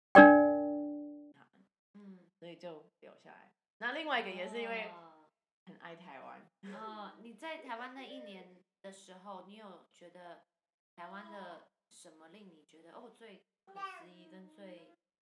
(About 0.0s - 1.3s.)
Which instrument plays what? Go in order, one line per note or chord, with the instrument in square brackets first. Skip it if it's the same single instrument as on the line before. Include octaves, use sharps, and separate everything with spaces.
[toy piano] D4 A#4 D5 G5